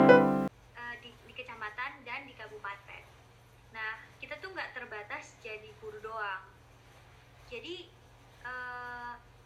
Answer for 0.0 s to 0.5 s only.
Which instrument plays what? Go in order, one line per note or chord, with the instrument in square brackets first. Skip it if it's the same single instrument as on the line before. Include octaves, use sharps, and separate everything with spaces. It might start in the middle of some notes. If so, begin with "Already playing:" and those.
Already playing: [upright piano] D3 G3 C4 E4
B4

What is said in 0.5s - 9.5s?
eh, di, di kecamatan dan di kabupaten. Nah kita tuh nggak terbatas jadi guru doang. Jadi eh,